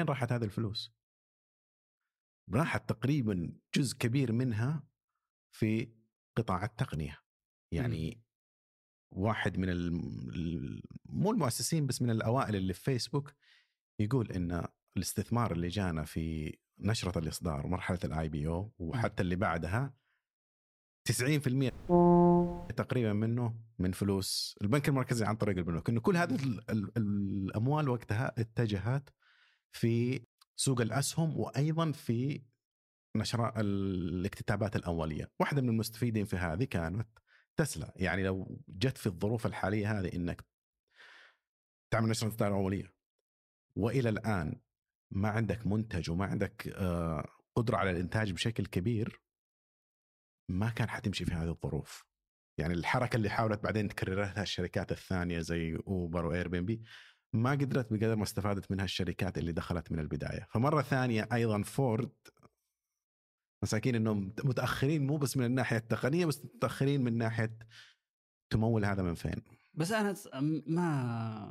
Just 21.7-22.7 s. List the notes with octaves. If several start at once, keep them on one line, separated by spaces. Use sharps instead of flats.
F3